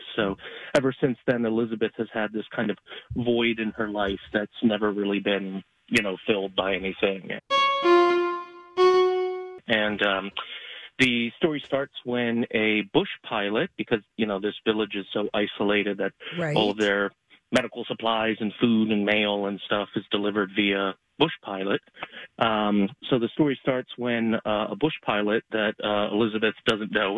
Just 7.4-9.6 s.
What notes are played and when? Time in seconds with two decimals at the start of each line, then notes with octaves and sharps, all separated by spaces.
7.51 C#5
7.83 F4
8.77 F#4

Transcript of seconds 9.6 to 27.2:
And, um, the story starts when a bush pilot, because, you know, this village is so isolated that Right. all of their medical supplies and food and mail and stuff is delivered via bush pilot. Um, so the story starts when uh, a bush pilot that uh, Elizabeth doesn't know,